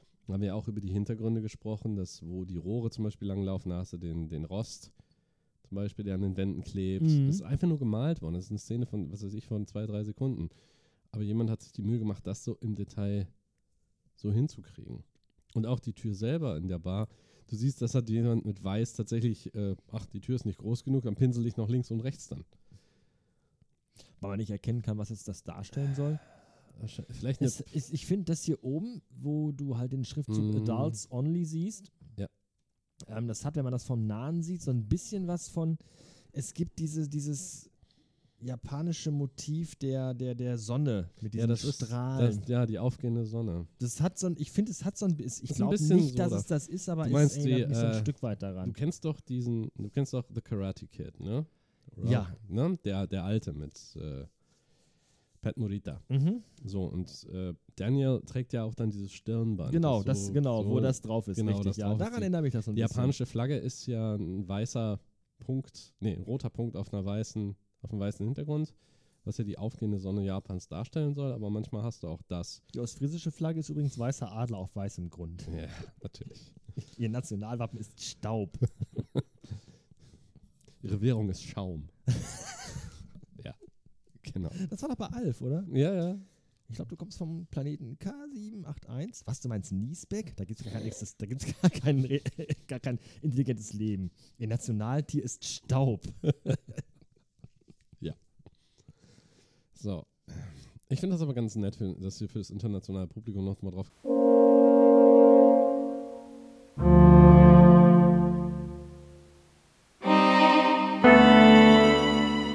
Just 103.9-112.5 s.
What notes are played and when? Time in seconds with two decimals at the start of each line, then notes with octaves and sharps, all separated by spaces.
104.06 A#3 C#4 A#4 C5
106.80 D2 F3
110.02 G3 C4 D#4
111.04 D2 A3 B3 A4 B5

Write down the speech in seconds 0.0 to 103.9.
Da haben wir auch über die Hintergründe gesprochen, dass wo die Rohre zum Beispiel langlaufen, da hast du den, den Rost zum Beispiel, der an den Wänden klebt. Mhm. Das ist einfach nur gemalt worden. Das ist eine Szene von, was weiß ich, von zwei, drei Sekunden. Aber jemand hat sich die Mühe gemacht, das so im Detail so hinzukriegen. Und auch die Tür selber in der Bar. Du siehst, das hat jemand mit Weiß tatsächlich, äh, ach, die Tür ist nicht groß genug, dann pinsel ich noch links und rechts dann. Weil man nicht erkennen kann, was jetzt das darstellen soll. Vielleicht Es, ist, ich finde das hier oben, wo du halt den Schriftzug Mhm. Adults Only siehst, Ja. ähm, das hat, wenn man das vom Nahen sieht, so ein bisschen was von, es gibt diese, dieses japanische Motiv der, der, der Sonne mit diesen ja, das ist Strahlen. das, ja, die aufgehende Sonne. Das, hat so ein, ich finde, es hat so ein bisschen, ich Ist glaube nicht, dass so es das ist, aber Du es meinst erinnert die, mich so ein äh, Stück weit Du daran. kennst doch diesen, du kennst doch The Karate Kid, ne? Ja. Ne? Der, der Alte mit äh, Pat Morita. Mhm. So, und äh, Daniel trägt ja auch dann dieses Stirnband. Genau, das, so- genau, so, wo das drauf ist, genau, richtig. das Ja, ist. daran erinnert mich das so ein Die bisschen. japanische Flagge ist ja ein weißer Punkt, nee, ein roter Punkt auf einer weißen, auf einem weißen Hintergrund, was ja die aufgehende Sonne Japans darstellen soll, aber manchmal hast du auch das. Die ostfriesische Flagge ist übrigens weißer Adler auf weißem Grund. Ja, natürlich. Ihr Nationalwappen ist Staub. Ihre Währung ist Schaum. ja, genau. Das war doch bei Alf, oder? Ja, ja. Ich glaube, du kommst vom Planeten K781. Was, du meinst Niesbeck? Da gibt es gar, kein exis- da gibt's gar, kein, gar kein intelligentes Leben. Ihr Nationaltier ist Staub. So. Ich finde das aber ganz nett, dass hier für das internationale Publikum noch mal drauf